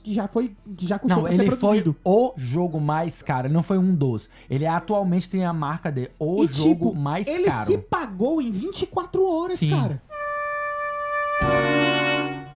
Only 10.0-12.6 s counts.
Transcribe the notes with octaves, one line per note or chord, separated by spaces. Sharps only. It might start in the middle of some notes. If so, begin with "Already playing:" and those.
D5
C#3 A#3 D4 F4 F#4